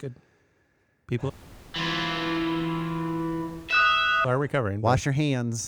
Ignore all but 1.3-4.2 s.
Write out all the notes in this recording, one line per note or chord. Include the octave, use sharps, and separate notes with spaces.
E3 F4
E5 D#6 F#6 E7